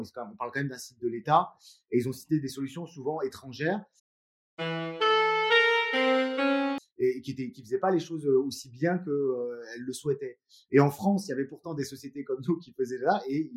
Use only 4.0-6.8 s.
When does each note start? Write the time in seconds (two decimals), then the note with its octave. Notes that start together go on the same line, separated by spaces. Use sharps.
4.59 E3
5.01 A4
5.50 A#4
5.93 C4
6.38 C#4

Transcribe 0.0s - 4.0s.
on parle quand même d'un site de l'État, et ils ont cité des solutions souvent étrangères